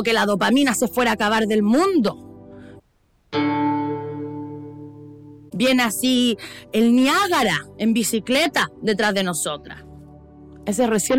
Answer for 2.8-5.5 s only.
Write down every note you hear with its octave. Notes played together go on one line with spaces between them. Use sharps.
A2 D3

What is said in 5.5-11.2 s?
Viene así el Niágara en bicicleta detrás de nosotras. Ese es recién